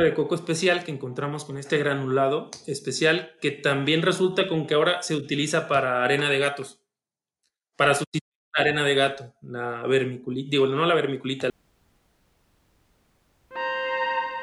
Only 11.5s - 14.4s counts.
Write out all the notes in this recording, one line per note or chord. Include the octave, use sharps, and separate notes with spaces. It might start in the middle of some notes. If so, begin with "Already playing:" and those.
C5 A#5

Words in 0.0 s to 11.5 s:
de coco especial que encontramos con este granulado especial, que también resulta con que ahora se utiliza para arena de gatos, para sustituir la arena de gato, la vermiculita, digo, no la vermiculita,